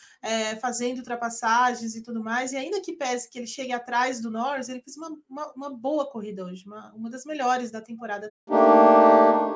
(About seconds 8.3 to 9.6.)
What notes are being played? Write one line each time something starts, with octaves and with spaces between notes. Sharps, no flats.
A3 A#3 D4 D#4 G4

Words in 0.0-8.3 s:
é, fazendo ultrapassagens e tudo mais, e ainda que pese que ele chegue atrás do Norris, ele fez uma, uma, uma boa corrida hoje, uma, uma das melhores da temporada